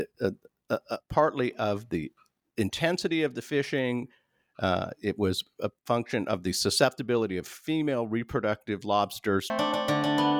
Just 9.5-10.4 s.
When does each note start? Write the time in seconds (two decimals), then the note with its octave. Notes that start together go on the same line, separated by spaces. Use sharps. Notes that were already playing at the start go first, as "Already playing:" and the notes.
Already playing: A3 C4
9.59 D4
9.73 D4
9.88 D3
10.04 D4
10.18 B3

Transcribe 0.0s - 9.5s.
the uh, uh, uh partly of the intensity of the fishing. Uh, it was a function of the susceptibility of female reproductive lobsters